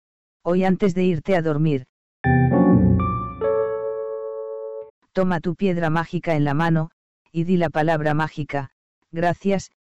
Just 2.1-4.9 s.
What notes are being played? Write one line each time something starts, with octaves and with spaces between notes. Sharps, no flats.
E2 C3 G5 A6
F3 F#3 A#3 C#4 D4 F#4
B1 F2 A#2
D6
A4 C#5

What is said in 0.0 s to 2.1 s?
Hoy antes de irte a dormir,